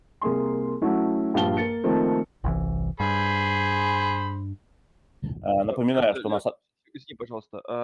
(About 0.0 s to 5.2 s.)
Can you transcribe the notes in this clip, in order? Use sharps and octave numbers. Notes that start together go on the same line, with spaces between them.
C2 A#3 G#4 C6
F#3 A3 C#4 E4 F#4
A#1 G2 F3 F5 A5 G7
A#3 A6 C#7
D#3 F3 A3 A#3 C4
G1 C2 E3
G2 G#4 C5 B5